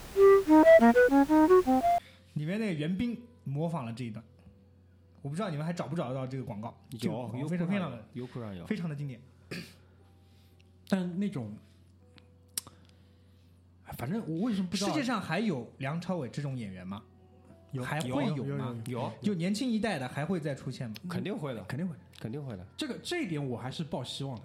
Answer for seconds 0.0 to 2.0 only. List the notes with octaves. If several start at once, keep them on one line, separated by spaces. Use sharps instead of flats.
G4
D#4
E5
A#3
B4
C#4
D#4
F#4
C4
F5